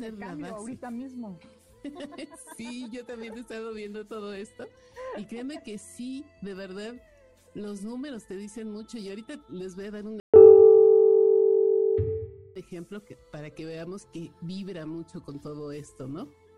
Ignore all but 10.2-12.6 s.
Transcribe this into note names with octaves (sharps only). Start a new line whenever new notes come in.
G4 A4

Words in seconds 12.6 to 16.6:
ejemplo que, para que veamos que vibra mucho con todo esto, ¿no?